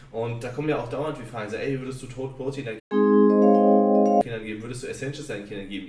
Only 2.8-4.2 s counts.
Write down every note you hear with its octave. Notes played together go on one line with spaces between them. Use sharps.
G#3 C4 D#4 G#4
C5 D#5
C#5 F5
D#5 G5
D#5
C#5 F5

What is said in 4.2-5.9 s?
Kindern geben, würdest du Essentials deinen Kindern geben?